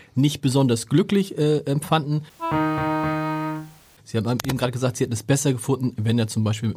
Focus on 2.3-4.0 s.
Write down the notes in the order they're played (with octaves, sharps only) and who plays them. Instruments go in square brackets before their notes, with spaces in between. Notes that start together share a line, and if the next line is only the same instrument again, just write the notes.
[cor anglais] E4
[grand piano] D#3 [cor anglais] D#4
[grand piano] D#3
D#3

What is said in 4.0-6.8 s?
Sie haben eben gerade gesagt, Sie hätten es besser gefunden, wenn er zum Beispiel mit